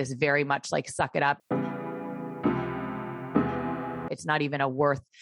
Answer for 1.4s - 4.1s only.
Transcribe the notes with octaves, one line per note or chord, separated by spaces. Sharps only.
C#3 E3 G3 B3
C#2 C3 F3
E2 C3 E3 G#3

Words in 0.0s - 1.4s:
this very much like suck it up.